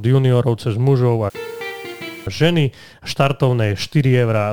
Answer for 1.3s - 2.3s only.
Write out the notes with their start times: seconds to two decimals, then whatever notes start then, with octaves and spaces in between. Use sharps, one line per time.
1.35 A4 A#4
1.61 G4
1.85 F4
2.02 E4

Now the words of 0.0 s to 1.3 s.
juniorov cez mužov a